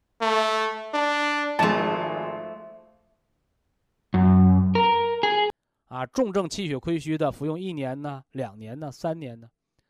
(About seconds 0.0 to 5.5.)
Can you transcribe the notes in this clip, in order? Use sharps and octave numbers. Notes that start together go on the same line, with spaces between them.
A3
D4
G#1 F3 G#3 A3 A5
F#2
A#4
G#4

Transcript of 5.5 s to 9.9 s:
啊重症气血亏虚的，服用一年呢、两年呢、三年呢？